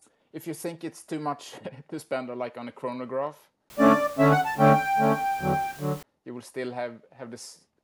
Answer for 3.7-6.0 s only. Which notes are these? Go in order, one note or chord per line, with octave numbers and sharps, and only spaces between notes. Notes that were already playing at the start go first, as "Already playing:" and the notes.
D3 A3 C#4 D5
D3 A3 C#4 E5
F#5
A5
D3 A3 C#4 G5
D3 A3 C#4
E2 D3 F#3
D3 F#3